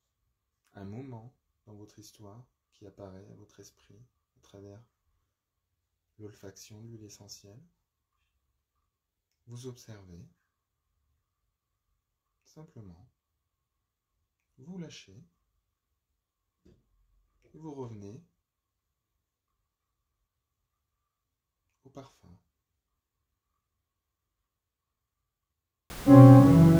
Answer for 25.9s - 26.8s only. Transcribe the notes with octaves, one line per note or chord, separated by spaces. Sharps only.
B2 C4 C#4
F#1 E3